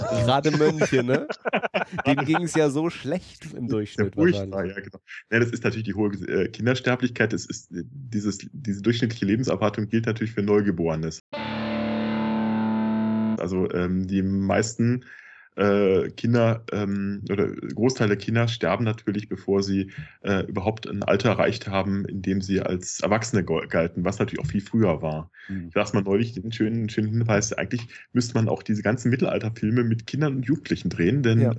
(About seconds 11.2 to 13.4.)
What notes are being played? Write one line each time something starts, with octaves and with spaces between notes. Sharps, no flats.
A2 D4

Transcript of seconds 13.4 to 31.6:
Also ähm, die meisten äh, Kinder ähm, oder Großteil der Kinder sterben natürlich, bevor sie äh, überhaupt ein Alter erreicht haben, in dem sie als Erwachsene galten, was natürlich auch viel früher war. Mhm. Ich las mal neulich den schönen, schönen Hinweis, eigentlich müsste man auch diese ganzen Mittelalterfilme mit Kindern und Jugendlichen drehen, denn ja.